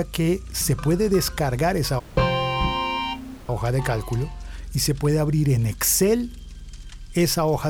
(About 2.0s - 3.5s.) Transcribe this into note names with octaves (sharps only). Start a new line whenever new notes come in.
C3 F3 F#3 C5 G5 A#5 C6
A#3 C4